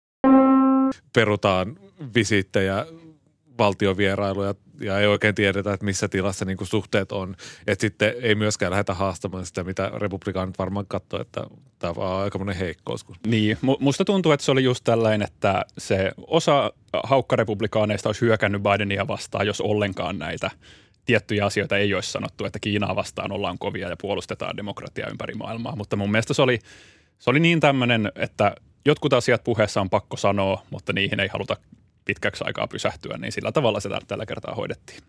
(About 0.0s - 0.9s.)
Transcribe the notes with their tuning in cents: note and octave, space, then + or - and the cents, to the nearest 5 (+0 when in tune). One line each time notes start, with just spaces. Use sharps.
C4 +25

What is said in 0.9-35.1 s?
perutaan visittejä valtiovierailuja ja ei oikein tiedetä, että missä tilassa niin suhteet on. Että sitten ei myöskään lähdetä haastamaan sitä, mitä republikaanit varmaan katsoo, että tämä on aika monen heikkous. Niin, musta tuntuu, että se oli just tällainen, että se osa haukkarepublikaaneista olisi hyökännyt Bidenia vastaan, jos ollenkaan näitä tiettyjä asioita ei olisi sanottu, että Kiinaa vastaan ollaan kovia ja puolustetaan demokratiaa ympäri maailmaa. Mutta mun mielestä se oli, se oli niin tämmöinen, että jotkut asiat puheessa on pakko sanoa, mutta niihin ei haluta pitkäksi aikaa pysähtyä, niin sillä tavalla se tällä kertaa hoidettiin.